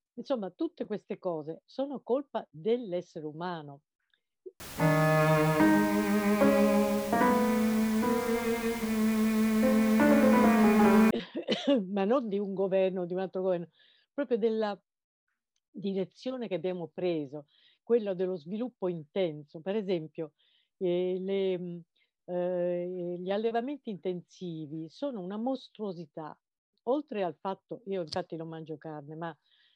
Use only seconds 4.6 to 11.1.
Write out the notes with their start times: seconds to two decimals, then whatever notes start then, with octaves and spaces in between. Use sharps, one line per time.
4.79 D#3 D4
5.59 G#3 D#4
6.41 C#4
7.13 A#3
7.21 A3 B3
8.01 A#3 B3
8.83 A3
9.63 C4
10.00 D4
10.11 C#4
10.22 C4
10.33 B3
10.44 A#3
10.64 G#3
10.79 G#3
10.84 G3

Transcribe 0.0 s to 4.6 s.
insomma tutte queste cose sono colpa dell'essere umano,